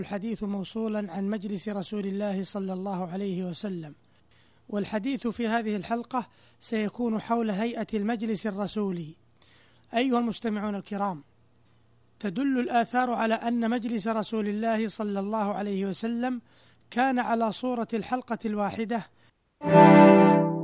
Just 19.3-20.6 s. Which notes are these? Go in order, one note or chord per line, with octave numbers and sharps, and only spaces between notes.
E3 G3 D4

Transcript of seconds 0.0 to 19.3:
الحديث موصولا عن مجلس رسول الله صلى الله عليه وسلم والحديث في هذه الحلقة سيكون حول هيئة المجلس الرسولي أيها المستمعون الكرام تدل الآثار على أن مجلس رسول الله صلى الله عليه وسلم كان على صورة الحلقة الواحدة